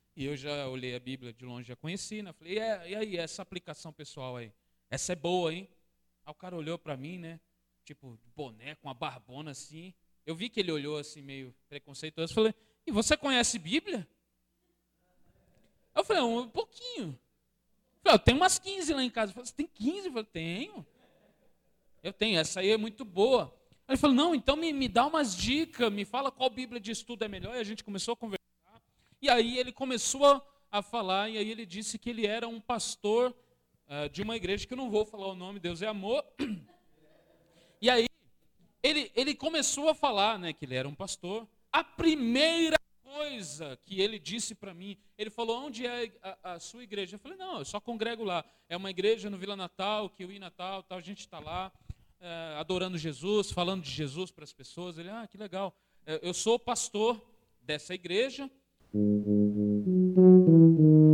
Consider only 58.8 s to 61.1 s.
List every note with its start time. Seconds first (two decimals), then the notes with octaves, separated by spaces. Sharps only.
58.94 G#2
59.24 G#2
59.55 G#2
59.86 F#3
60.16 F#3
60.47 E3
60.78 D#3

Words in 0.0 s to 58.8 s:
e eu já olhei a Bíblia de longe, já conheci, né? Falei, e, e aí, essa aplicação pessoal aí? Essa é boa, hein? Aí o cara olhou para mim, né? Tipo, boné com a barbona assim. Eu vi que ele olhou assim, meio preconceituoso. Falei, e você conhece Bíblia? Eu falei, um pouquinho. Eu falei, eu tenho umas 15 lá em casa. Eu falei, você tem 15? Eu falei, tenho. Eu tenho, essa aí é muito boa. Ele falou, não, então me, me dá umas dicas, me fala qual Bíblia de estudo é melhor. E a gente começou a conversar. E aí ele começou a falar, e aí ele disse que ele era um pastor uh, de uma igreja, que eu não vou falar o nome, Deus é amor. E aí ele, ele começou a falar né, que ele era um pastor. A primeira coisa que ele disse para mim, ele falou: onde é a, a, sua igreja? Eu falei: não, eu só congrego lá. É uma igreja no Vila Natal, que eu ia Natal, tal, a gente está lá é, adorando Jesus, falando de Jesus para as pessoas. Ele: ah, que legal. É, eu sou pastor dessa igreja